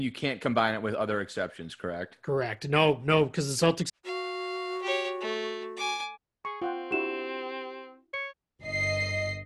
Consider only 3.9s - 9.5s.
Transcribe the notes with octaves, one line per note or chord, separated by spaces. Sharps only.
F#4 F5
G4 C#5
A3
G#5 D6
G#4 C#6
C4 F4 F#5 G5
D4 E4 F#4 G4 E7
C#5 C#7
G1 D#5 C7